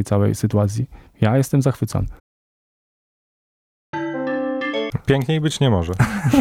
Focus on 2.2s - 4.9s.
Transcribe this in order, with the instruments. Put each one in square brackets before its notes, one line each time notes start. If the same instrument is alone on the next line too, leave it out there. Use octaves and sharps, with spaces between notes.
[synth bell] D3 E4 G6
[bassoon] C4
[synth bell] D4
D4 C7 G7
[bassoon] A3 [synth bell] C#5